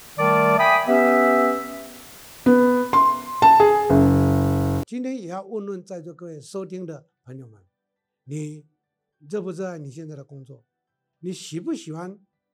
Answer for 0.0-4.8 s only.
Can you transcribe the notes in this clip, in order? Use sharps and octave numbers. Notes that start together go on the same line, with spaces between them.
D#3 G3 A3 D5 A5 D6
E5 G5 G#5 B5 D#6
B3 C#4 G4 B4 E5
B3
C6
A5
G#4
F#1